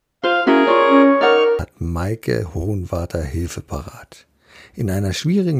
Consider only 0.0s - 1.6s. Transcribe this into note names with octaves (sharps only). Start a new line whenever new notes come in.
F4 C5 F5
C#4 E4 F#4 G#4 A#4
F4 C#5 D5
C#4
D#4 A#4 D5 F#5 C#6 F6